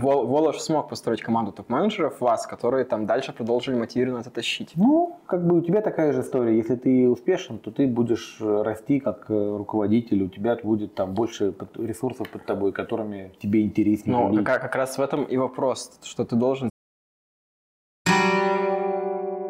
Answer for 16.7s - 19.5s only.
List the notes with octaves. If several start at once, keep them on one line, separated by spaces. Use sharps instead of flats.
F#3 G3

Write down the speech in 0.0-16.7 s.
Волош смог построить команду топ-менеджеров, вас, которые там дальше продолжили мотивированно это тащить. Ну, как бы у тебя такая же история. Если ты успешен, то ты будешь расти как э, руководитель, у тебя будет там больше ресурсов под тобой, которыми тебе интереснее. Ну, как, как раз в этом и вопрос, что ты должен